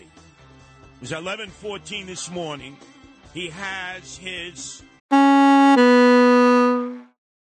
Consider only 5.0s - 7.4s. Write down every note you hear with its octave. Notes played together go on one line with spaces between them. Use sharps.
C#4
B3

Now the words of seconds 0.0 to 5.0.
It was 11:14 this morning. He has his